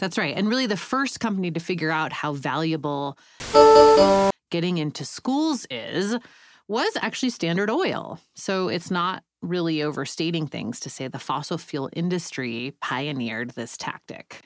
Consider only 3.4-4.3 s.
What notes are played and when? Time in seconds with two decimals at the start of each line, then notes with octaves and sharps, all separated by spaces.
3.54 D4 A4
3.75 D4
3.97 G3 D4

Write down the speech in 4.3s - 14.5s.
getting into schools is was actually Standard Oil. So it's not really overstating things to say the fossil fuel industry pioneered this tactic.